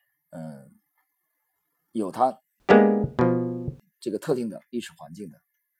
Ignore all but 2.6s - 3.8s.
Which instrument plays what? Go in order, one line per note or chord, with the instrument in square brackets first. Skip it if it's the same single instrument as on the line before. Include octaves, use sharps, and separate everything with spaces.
[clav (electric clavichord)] G#3 A#3 B3 D4 G4
B2 F3